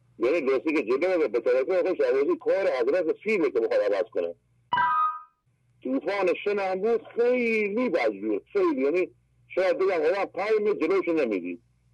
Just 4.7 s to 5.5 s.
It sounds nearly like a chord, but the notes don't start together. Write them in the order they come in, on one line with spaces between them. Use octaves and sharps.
B5 G6 E6 D#6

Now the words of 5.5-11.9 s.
توفان شن هم بود خیلی بدجور خیلی یعنی شاید بگم آدم پای جلوشو نمیدی